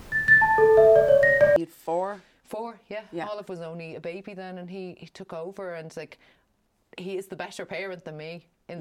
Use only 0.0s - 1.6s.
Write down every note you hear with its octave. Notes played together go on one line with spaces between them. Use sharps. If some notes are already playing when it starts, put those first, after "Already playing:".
A6
A6
A5
A4
E5
D5
C#5
A#6
D5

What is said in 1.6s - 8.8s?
you'd four. Four, yeah. Yeah. Olive was only a baby then, and he, he took over, and like he is the better parent than me in